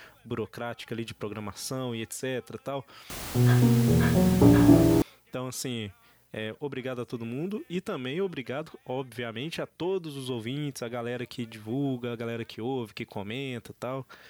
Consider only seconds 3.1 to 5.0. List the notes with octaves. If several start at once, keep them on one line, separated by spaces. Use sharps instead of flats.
B2
A#3
E2
F#3
A#1
E3